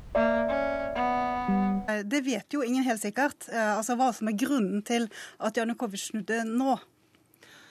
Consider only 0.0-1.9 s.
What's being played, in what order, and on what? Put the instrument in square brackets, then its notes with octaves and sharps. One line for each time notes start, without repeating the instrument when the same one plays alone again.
[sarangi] A#3 [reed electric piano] D5 E5
[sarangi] C#4
B3
[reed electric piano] G3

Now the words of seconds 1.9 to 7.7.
det vet jo ingen helt sikkert. altså hva som er grunnen til at Janukovitsj snudde nå.